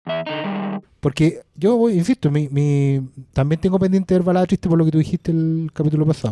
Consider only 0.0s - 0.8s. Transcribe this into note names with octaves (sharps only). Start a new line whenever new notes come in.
E2 E5
D3 D#4
D#3 G3 G#3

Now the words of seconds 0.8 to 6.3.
Porque yo, voy- insisto, mi, mi- también tengo pendiente de ver balada triste por lo que tú dijiste el capítulo pasado.